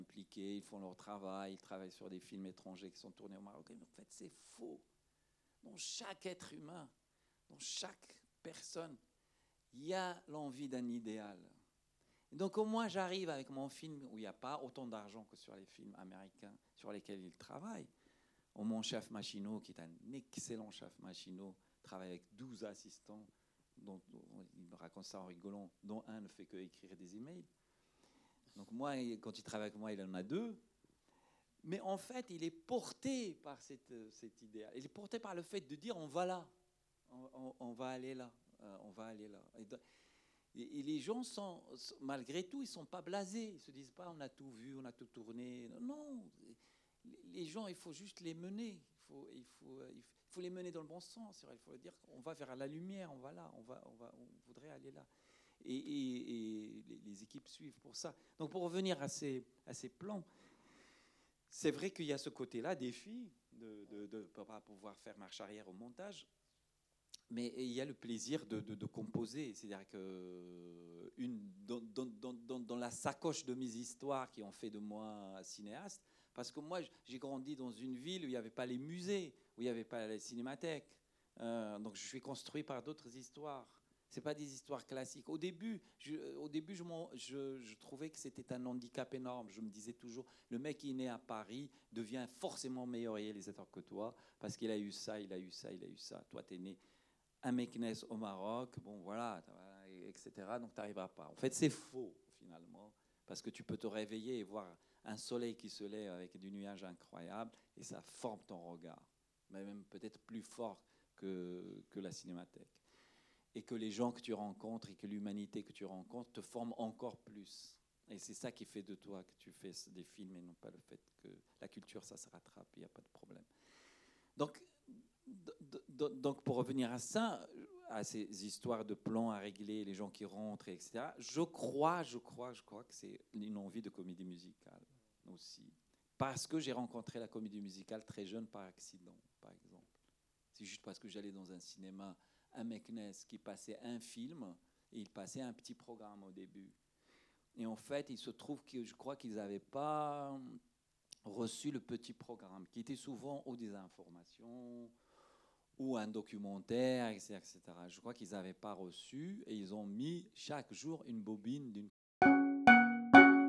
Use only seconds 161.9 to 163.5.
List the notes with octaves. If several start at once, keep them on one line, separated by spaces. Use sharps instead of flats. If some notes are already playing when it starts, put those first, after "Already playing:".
C#4 F#4 F#5
A#3 F#5
C#4 F#4 F#5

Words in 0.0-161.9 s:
impliqués. Ils font leur travail, ils travaillent sur des films étrangers qui sont tournés au Maroc. Mais en fait, c'est faux. Dans chaque être humain, dans chaque personne, il y a l'envie d'un idéal. Donc au moins j'arrive avec mon film où il n'y a pas autant d'argent que sur les films américains sur lesquels il Mon chef Machino, qui est un excellent chef Machino, travaille avec 12 assistants, dont, il me raconte ça en rigolant, dont un ne fait que écrire des emails. Donc moi, quand il travaille avec moi, il en a deux. Mais en fait, il est porté par cette, cette idée. Il est porté par le fait de dire on va là, on, va aller là, euh, on va aller là. Et, les gens sont, malgré tout, ils sont pas blasés. Ils se disent pas, on a tout vu, on a tout tourné. Non, les gens, il faut juste les mener. Il faut, il faut, il faut les mener dans le bon sens. Il faut dire qu'on va vers la lumière, on va là, on va, on va, on voudrait aller là. Et, les équipes suivent pour ça. Donc, pour revenir à ces, à ces plans, c'est vrai qu'il y a ce côté-là, défi, de ne pas pouvoir faire marche arrière au montage mais il y a le plaisir de, de, de composer. C'est-à-dire que une, dans, dans, dans, dans, la sacoche de mes histoires qui ont fait de moi cinéaste, parce que moi, j'ai grandi dans une ville où il n'y avait pas les musées, où il n'y avait pas les cinémathèques. Euh, donc je suis construit par d'autres histoires. C'est pas des histoires classiques. Au début, je, au début, je, trouvais que c'était un handicap énorme. Je me disais toujours, le mec qui est né à Paris devient forcément meilleur réalisateur que toi parce qu'il a eu ça, il a eu ça, il a eu ça. Toi, tu es né un Meknes au Maroc, bon voilà, etc. Donc tu n'arriveras pas. En fait, c'est faux finalement, parce que tu peux te réveiller et voir un soleil qui se lève avec du nuage incroyable, et ça forme ton regard, mais même peut-être plus fort que, que la cinémathèque. Et que les gens que tu rencontres et que l'humanité que tu rencontres te forment encore plus. Et c'est ça qui fait de toi que tu fais des films et non pas le fait que la culture, ça se rattrape, il n'y a pas de problème. Donc, donc, pour revenir à ça, à ces histoires de plans à régler, les gens qui rentrent, etc., je crois, je crois, je crois que c'est une envie de comédie musicale aussi. Parce que j'ai rencontré la comédie musicale très jeune par accident, par exemple. C'est juste parce que j'allais dans un cinéma à Meknes qui passait un film et il passait un petit programme au début. Et en fait, il se trouve que je crois qu'ils n'avaient pas reçu le petit programme, qui était souvent ou des informations, ou un documentaire, etc. Je crois qu'ils n'avaient pas reçu et ils ont mis chaque jour une bobine d'une